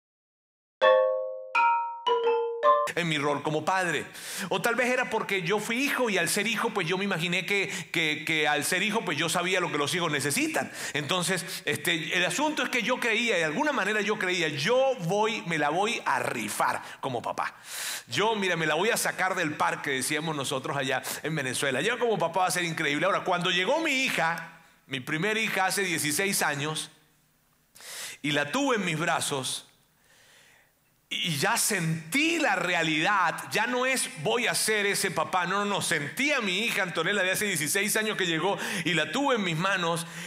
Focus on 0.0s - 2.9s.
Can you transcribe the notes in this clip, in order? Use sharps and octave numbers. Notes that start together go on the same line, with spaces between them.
C5 D#5 A5 C#6 A6
A#5 E6 F6 D7 D#7
A#4 B5
A#4 A5
D5 C6 D6